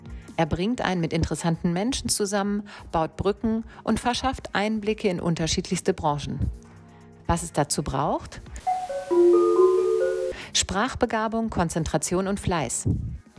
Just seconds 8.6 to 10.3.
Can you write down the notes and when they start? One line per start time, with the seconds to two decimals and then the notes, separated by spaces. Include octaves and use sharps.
8.67 F#5
8.89 C#5
9.11 F4
9.33 A4
9.56 F#4
9.78 A4
10.00 C5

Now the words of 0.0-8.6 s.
Er bringt einen mit interessanten Menschen zusammen, baut Brücken und verschafft Einblicke in unterschiedlichste Branchen. Was es dazu braucht?